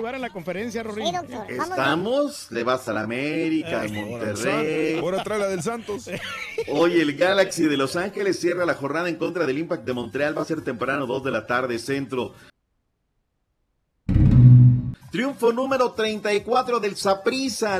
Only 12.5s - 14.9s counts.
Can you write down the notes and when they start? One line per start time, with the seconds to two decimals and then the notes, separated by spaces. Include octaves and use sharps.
14.09 F#2
14.14 G#2
14.20 C#3
14.26 F#3
14.31 B2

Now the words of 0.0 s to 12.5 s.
lugar en la conferencia, Rorín. Sí, doctor. Vamos Estamos, le vas a la América, al Monterrey. Ahora trae la del Santos. Hoy el Galaxy de Los Ángeles cierra la jornada en contra del Impact de Montreal. Va a ser temprano, 2 de la tarde, centro.